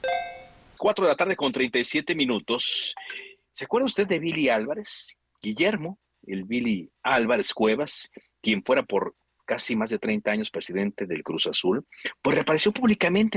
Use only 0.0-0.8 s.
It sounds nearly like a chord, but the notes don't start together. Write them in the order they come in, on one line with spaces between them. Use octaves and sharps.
C5 F5 F#5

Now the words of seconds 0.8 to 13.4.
4 de la tarde con 37 minutos, ¿se acuerda usted de Billy Álvarez? Guillermo, el Billy Álvarez Cuevas, quien fuera por casi más de 30 años presidente del Cruz Azul, pues reapareció públicamente